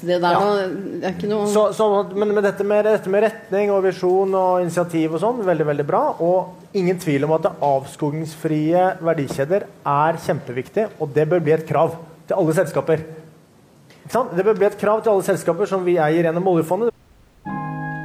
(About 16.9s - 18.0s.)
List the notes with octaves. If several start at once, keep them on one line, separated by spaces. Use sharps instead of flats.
D#3 C4 G#5 C6